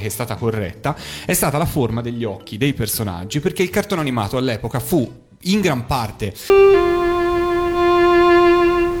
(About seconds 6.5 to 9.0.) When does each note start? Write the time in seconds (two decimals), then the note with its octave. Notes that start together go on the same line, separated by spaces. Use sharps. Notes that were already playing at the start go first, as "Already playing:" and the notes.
Already playing: G4
6.74 F4
7.74 F4